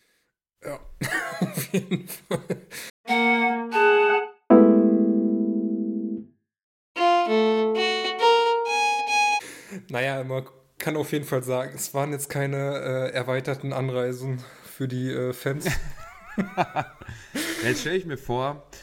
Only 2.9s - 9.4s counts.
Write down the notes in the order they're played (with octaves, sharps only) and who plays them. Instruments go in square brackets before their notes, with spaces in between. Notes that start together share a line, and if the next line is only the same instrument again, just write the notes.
[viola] A#3 [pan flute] F#5
[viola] G#4 F#5 [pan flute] A5
[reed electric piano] G#3 A3 B3 E4 G4
[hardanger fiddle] F4
A3
F#4
A#4
G#5
G#5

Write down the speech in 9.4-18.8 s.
Naja, man kann auf jeden Fall sagen, es waren jetzt keine äh, erweiterten Anreisen für die äh, Fans. Jetzt stelle ich mir vor,